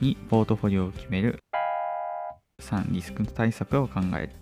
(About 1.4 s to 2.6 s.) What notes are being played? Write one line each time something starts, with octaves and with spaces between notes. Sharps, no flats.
D#5 F5 G5 G#5 B5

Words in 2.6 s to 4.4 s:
3、リスク対策を考える。